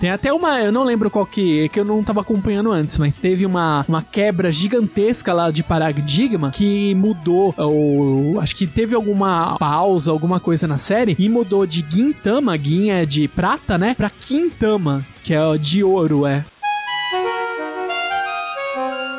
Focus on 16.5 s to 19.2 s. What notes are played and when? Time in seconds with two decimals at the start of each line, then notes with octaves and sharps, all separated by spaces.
16.63 G#5
16.87 B5
17.13 F#4
17.24 A#4
17.58 D#4
17.75 F#4
17.89 F5
18.10 G5
18.26 D#6
18.56 C#5
18.76 C4
18.92 F6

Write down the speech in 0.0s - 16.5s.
Tem até uma, eu não lembro qual que, que eu não tava acompanhando antes, mas teve uma, uma quebra gigantesca lá de paradigma que mudou, ou acho que teve alguma pausa, alguma coisa na série, e mudou de Gintama, Gin é de prata, né, pra Quintama, que é de ouro, é.